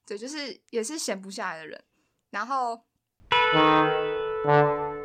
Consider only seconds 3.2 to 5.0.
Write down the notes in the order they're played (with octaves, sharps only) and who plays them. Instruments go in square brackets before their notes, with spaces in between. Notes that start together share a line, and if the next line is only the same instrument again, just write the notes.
[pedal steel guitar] A4 B4
[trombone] D#3
D3